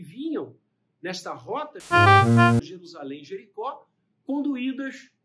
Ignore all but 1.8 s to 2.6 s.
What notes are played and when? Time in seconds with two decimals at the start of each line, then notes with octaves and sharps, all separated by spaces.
1.91 G#2 F4
2.06 G4
2.22 A#2
2.38 F4